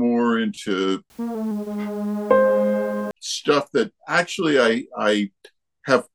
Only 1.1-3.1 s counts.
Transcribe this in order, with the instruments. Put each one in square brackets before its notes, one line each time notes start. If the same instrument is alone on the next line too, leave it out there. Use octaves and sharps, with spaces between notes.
[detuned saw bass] A#3
A3
G#3
G#3
[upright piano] C5